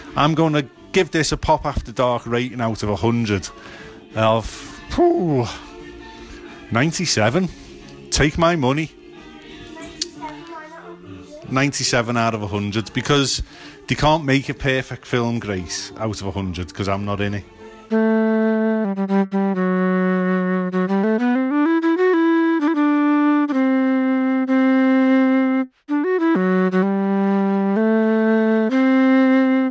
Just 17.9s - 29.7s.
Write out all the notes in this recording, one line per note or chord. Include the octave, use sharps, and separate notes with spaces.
A3
G3
G3
G3
G3
F#3
F#3
G3
A3
B3
C4
D4
E4
E4
F#4
E4
D4
E4
D4
D4
C4
C4
D4
F#4
E4
F#3
F#3
G3
A3
C4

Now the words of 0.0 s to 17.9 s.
I'm going to give this a pop after dark rating out of 100 of whew, 97. Take my money. 97 out of 100 because they can't make a perfect film, Grace, out of 100 because I'm not in it.